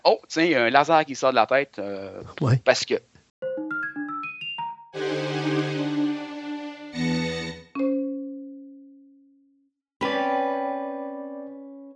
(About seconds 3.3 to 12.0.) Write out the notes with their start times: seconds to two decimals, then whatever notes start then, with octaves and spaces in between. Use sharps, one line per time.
3.42 C5
3.57 D#4
3.71 F6
3.83 G#6
3.96 D4
4.09 E6
4.23 D#7
4.41 F7
4.58 A#5
4.92 D3 D#4 G4 C5 F#5 G#5
5.72 D4
6.91 E2 B3 A5 A#6 C#7
7.75 C#4 C5
10.01 C4 C#4 B4 D5 G5 B5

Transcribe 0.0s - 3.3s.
Oh, tiens, il y a un laser qui sort de la tête. euh, Ouais. Parce que.